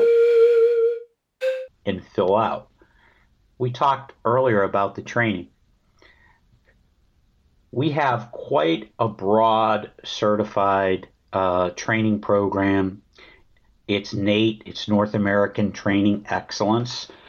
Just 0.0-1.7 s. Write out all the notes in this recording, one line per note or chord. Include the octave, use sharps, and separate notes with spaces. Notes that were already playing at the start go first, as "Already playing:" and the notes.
Already playing: A#4
C5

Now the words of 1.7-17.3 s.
and fill out. We talked earlier about the training. We have quite a broad certified uh, training program it's NATE, it's North American Training Excellence.